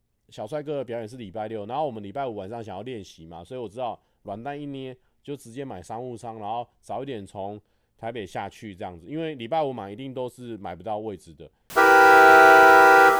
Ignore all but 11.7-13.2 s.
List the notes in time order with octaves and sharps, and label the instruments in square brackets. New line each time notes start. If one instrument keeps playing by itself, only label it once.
[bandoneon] E4 G4 A#4 B4 E5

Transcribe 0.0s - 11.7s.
小帅哥的表演是礼拜六，然后我们礼拜五晚上想要练习嘛，所以我知道软蛋一捏就直接买商务舱，然后早一点从台北下去这样子，因为礼拜五买一定都是买不到位置的，